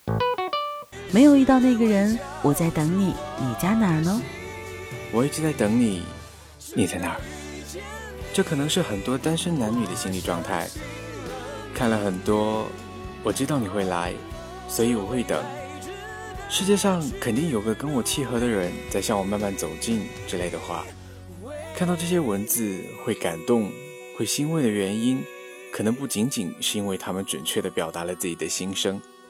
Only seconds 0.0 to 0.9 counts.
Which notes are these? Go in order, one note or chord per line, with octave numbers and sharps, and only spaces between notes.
A1
B4
F#4
D5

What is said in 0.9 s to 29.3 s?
没有遇到那个人，我在等你，你在哪儿呢？我一直在等你，你在哪儿？这可能是很多单身男女的心理状态。看了很多，我知道你会来，所以我会等。世界上肯定有个跟我契合的人在向我慢慢走近之类的话。看到这些文字会感动、会欣慰的原因，可能不仅仅是因为他们准确地表达了自己的心声，